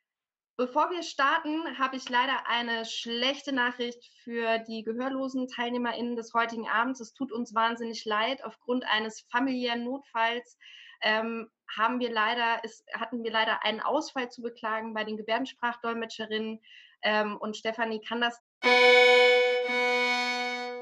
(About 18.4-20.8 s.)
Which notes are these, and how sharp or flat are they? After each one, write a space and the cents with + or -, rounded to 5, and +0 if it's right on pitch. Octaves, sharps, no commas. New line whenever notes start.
B3 +0 F#5 +25
B3 -10 F#5 +0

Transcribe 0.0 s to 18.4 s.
Bevor wir starten, habe ich leider eine schlechte Nachricht für die gehörlosen TeilnehmerInnen des heutigen Abends. Es tut uns wahnsinnig leid. Aufgrund eines familiären Notfalls ähm, haben wir leider, es, hatten wir leider einen Ausfall zu beklagen bei den Gebärdensprachdolmetscherinnen. Ähm, und Stefanie kann das